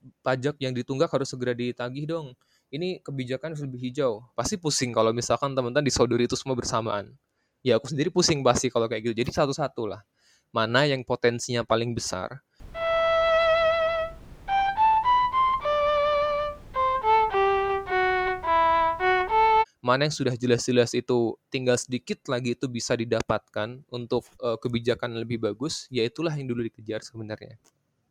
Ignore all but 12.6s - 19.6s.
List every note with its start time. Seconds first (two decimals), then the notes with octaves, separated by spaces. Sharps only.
12.79 E5
14.49 G5
14.77 A5
15.05 B5
15.34 C6
15.63 D5
16.75 C5
17.03 A4
17.32 G4
17.88 F#4
18.45 E4
19.01 F#4
19.30 A4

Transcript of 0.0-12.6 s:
pajak yang ditunggak harus segera ditagih dong, ini kebijakan harus lebih hijau. Pasti pusing kalau misalkan teman-teman disodori itu semua bersamaan. Ya aku sendiri pusing pasti kalau kayak gitu. Jadi satu-satu lah. Mana yang potensinya paling besar,